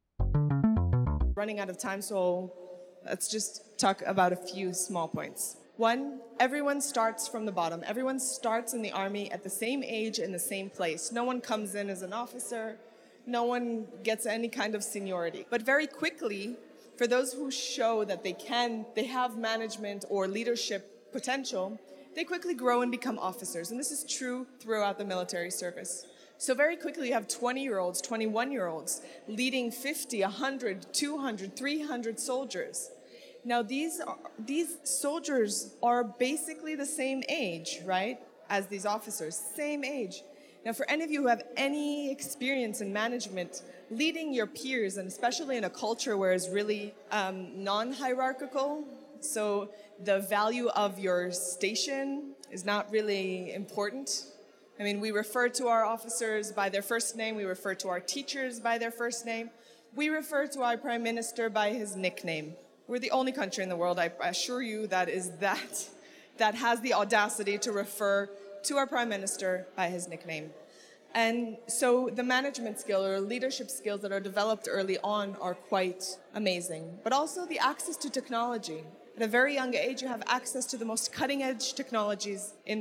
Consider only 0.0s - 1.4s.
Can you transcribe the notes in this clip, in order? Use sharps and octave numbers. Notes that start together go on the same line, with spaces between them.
F#1
D3
C#3
A3
F2
B2
D2
B1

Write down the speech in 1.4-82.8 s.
running out of time, so let's just talk about a few small points. One, everyone starts from the bottom. Everyone starts in the army at the same age in the same place. No one comes in as an officer. No one gets any kind of seniority. But very quickly, for those who show that they can, they have management or leadership potential, they quickly grow and become officers. And this is true throughout the military service. So very quickly you have 20 year olds, 21 year olds leading 50, 100, 200, 300 soldiers. Now, these, these soldiers are basically the same age, right, as these officers, same age. Now, for any of you who have any experience in management, leading your peers, and especially in a culture where it's really um, non hierarchical, so the value of your station is not really important. I mean, we refer to our officers by their first name, we refer to our teachers by their first name, we refer to our prime minister by his nickname. We're the only country in the world, I assure you, that is that, that has the audacity to refer to our prime minister by his nickname. And so the management skill or leadership skills that are developed early on are quite amazing. But also the access to technology. At a very young age, you have access to the most cutting edge technologies in